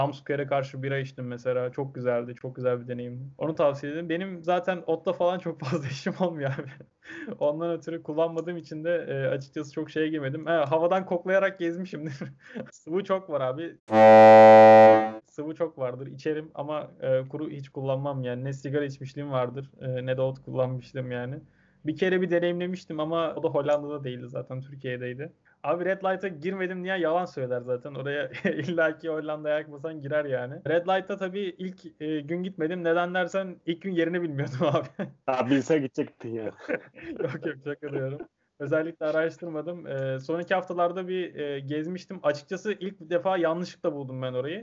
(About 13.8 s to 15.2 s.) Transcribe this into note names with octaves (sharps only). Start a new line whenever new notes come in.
A2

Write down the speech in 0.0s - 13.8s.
Damsukere karşı bira içtim mesela. Çok güzeldi. Çok güzel bir deneyim. Onu tavsiye ederim. Benim zaten otta falan çok fazla işim olmuyor abi. Ondan ötürü kullanmadığım için de e, açıkçası çok şeye girmedim. E, havadan koklayarak gezmişimdir. sıvı çok var abi.